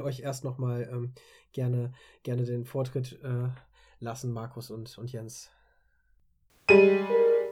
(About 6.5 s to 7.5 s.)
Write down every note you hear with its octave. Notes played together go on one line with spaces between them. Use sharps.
G3 G#3 D#7
A#4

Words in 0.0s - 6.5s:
euch erst noch mal ähm, gerne, gerne den Vortritt äh, lassen, Markus und, und Jens.